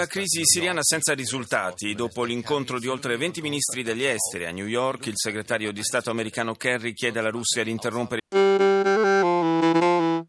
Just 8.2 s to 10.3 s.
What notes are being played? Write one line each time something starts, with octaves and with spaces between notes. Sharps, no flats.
G3
G3
G3
A3
G3
F3
E3
E3
E3
F3
E3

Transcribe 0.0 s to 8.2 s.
la crisi siriana senza risultati. Dopo l'incontro di oltre 20 ministri degli esteri a New York, il segretario di Stato americano Kerry chiede alla Russia di interrompere